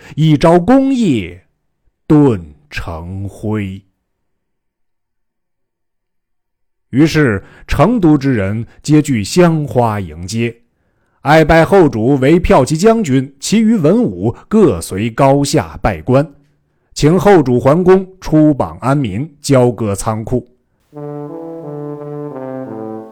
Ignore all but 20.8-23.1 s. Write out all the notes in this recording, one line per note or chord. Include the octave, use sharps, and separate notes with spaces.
D3
E3
D3
D3
C3
A2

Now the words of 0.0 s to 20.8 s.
一朝功业顿成灰。于是成都之人皆具香花迎接。爱拜后主为骠骑将军，其余文武各随高下拜官，请后主还宫，出榜安民，交割仓库。